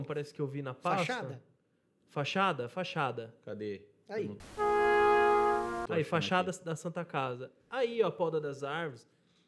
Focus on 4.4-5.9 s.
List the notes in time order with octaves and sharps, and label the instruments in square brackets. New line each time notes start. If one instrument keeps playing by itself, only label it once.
[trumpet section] A#3 F4 G#4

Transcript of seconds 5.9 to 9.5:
Aí, fachada aqui. da Santa Casa. Aí, ó, a poda das árvores.